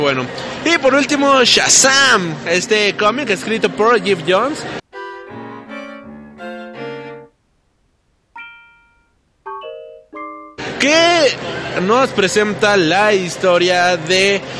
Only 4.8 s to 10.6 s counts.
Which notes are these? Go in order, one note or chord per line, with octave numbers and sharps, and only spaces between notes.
F4 G4 B4
A#2 C#3 G#3
A3 C4 C#4 D5
D2
A3 F4 C5 F5
C#3 A#3 D4
A#5 F6 A#6 D7 E7 G7
G4 A5 A#5 C#6 D#6 G6
A#4 C5 D#5 E7 F#7
D#4 G#4 D5 C6 D6 C7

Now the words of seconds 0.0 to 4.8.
bueno. Y por último, Shazam, este cómic escrito por Jeff Jones,